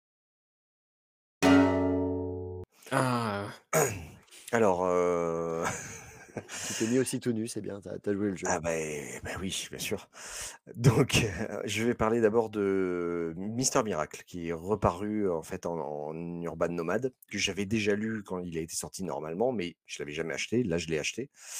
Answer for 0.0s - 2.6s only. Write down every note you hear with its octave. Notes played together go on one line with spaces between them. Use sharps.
F#2 A3 D5 A#5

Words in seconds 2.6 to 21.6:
Ah, Alors, euh, Tu t'es mis aussi tout nu, c'est bien, t'as as joué le jeu. ah ben, ben oui, bien sûr. Donc, euh, je vais parler d'abord de Mister Miracle, qui est reparu en fait en, en Urban Nomade, que j'avais déjà lu quand il a été sorti normalement, mais je l'avais jamais acheté. Là, je l'ai acheté.